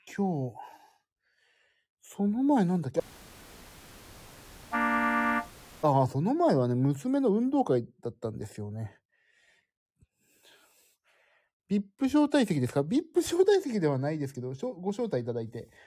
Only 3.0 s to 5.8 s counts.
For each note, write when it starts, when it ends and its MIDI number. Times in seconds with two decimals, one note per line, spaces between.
4.72 5.38 58
4.72 5.38 62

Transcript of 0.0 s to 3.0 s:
今日、その前なんだっけ？